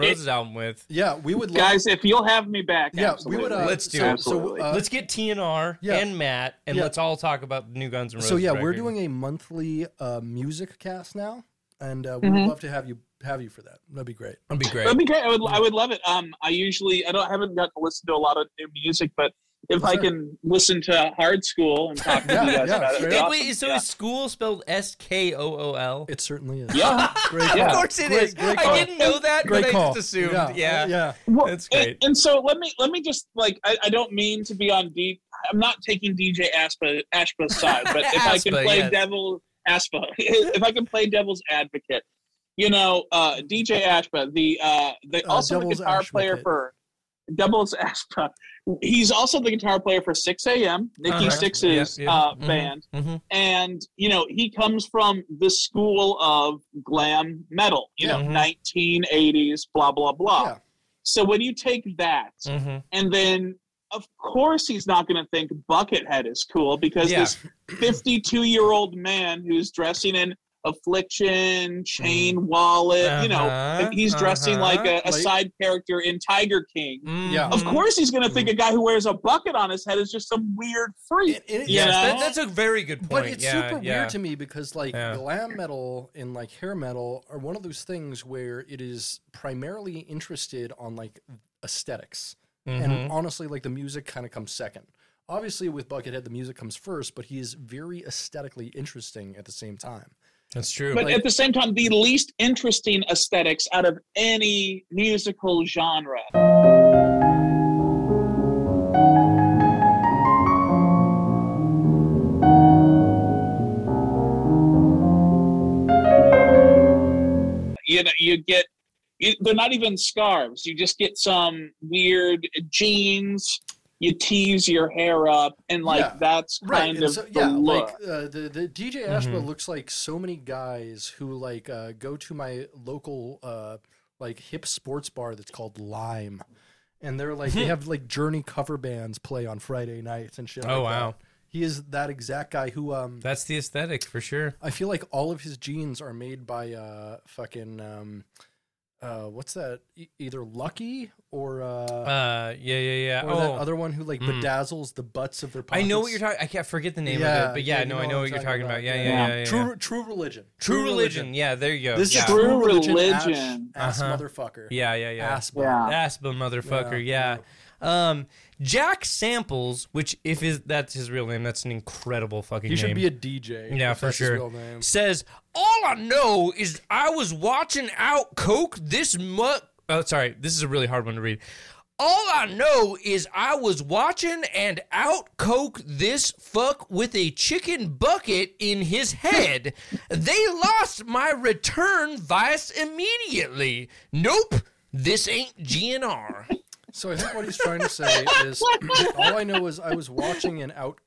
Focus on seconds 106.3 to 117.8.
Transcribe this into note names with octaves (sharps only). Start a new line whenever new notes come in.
F3 D#5
C3 D#5
C2 F5
D#3 G#5
C3
C2
G#3
C#3
F#2
D#3 F#5
G#5
G#2
G#5
A#1
G#5
G#3 G#5
A#5
C#3
C6
F#2
C#6
F3
A#2
A#1
D#3
D#2
F1
D#3 F#5
F#2
G#1
G#3
A#2
C2
A#3
D#3
F2
F3
C3
F2
G#3 F5
D#5
C#5
C#3
C5
F2
C#5
C3
F2
F1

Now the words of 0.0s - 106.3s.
Roses album with. yeah, we would love. Guys, if you'll have me back, yeah, we would. Uh. Let's do so, it. Absolutely. So, uh, let's get TNR yeah. and Matt, and Yeah. let's all talk about the new Guns N' Roses. so yeah, we're doing a monthly uh, music cast now, and uh, we Mm-hmm. would love to have you have you for that. That'd be great. That'd be great. That'd be great. I would, I would love it. Um, I usually, I don't, haven't got to listen to a lot of new music, but if I can listen to Hard Skool and talk to Yeah, you guys yeah, about it, straight it'd Hey, be wait, awesome. so yeah. is school spelled S K O O L? It certainly is. yeah. Great. Yeah. Of course it Great- is. great I didn't know that, Great but call. I just assumed. Yeah, Yeah, yeah. Well, That's great. And, and so let me let me just like I, I don't mean to be on deep. I'm not taking DJ Aspa Ashpa's side, but if I can play yes. devil Aspa, if I can play devil's advocate, you know, uh, DJ Ashba, the uh, the Uh, also the devil's guitar player Ashmacate. for doubles Ashba. He's also the guitar player for Sixx:A.M., Nikki Uh-huh. Sixx's Yeah, yeah. Uh, Mhm. band, Mhm. and you know he comes from the school of glam metal. You know, Mhm. 1980s, blah blah blah. Yeah. So when you take that, Mhm. and then of course he's not going to think Buckethead is cool because Yeah. this 52 year old man who's dressing in affliction, chain wallet, you know, Uh-huh, he's dressing uh-huh. like a, a Like- side character in Tiger King. Yeah. Of course, he's going to think a guy who wears a bucket on his head is just some weird freak. It- it- Yes, that, that's a very good point. But it's yeah, super yeah. weird to me because like Yeah. glam metal and like hair metal are one of those things where it is primarily interested on like esthetics Mm-hmm. And honestly, like the music kind of comes second. Obviously, with Buckethead, the music comes first, but he is very aesthetically interesting at the same time. That's true. But at the same time, the least interesting aesthetics out of any musical genre.